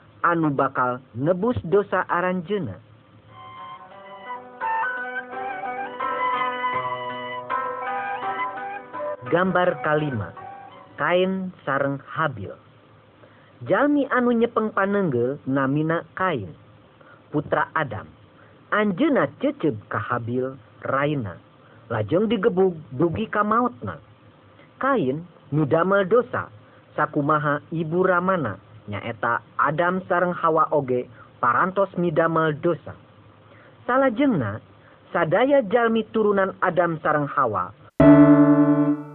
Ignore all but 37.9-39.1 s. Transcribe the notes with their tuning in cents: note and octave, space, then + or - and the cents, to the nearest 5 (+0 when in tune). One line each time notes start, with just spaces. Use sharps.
D3 +25 D4 -35 E5 -15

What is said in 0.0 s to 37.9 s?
anu bakal nebus dosa aranjena gambar kalima kain sareng habil. Jami anu nyepeng panenggel namina kain. Putra Adam Anjena cecep ka Habil Raina. Lajeng digebug dugi ka mautna. Kain nudamel dosa sakumaha ibu Ramana. Nyaeta Adam sareng Hawa oge parantos midamel dosa. Salajengna sadaya jalmi turunan Adam sareng Hawa